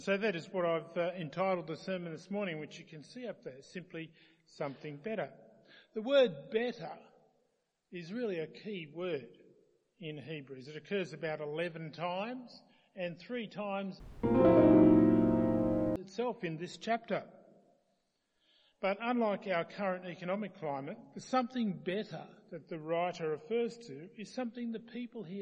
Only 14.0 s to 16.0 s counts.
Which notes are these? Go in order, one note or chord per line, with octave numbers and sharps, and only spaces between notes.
A#2 A#3
C4
F#3 E4
A#2 D#4
F#3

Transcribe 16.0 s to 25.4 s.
itself in this chapter. But unlike our current economic climate, the something better that the writer refers to is something the people he